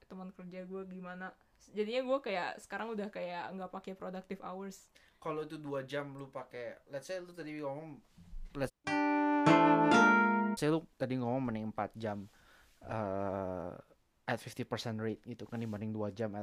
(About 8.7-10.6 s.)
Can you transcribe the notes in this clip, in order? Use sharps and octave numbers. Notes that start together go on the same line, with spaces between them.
D4 G4
E3 A3 E4 C5
G#3 A#3 F4 A#4 E5 F5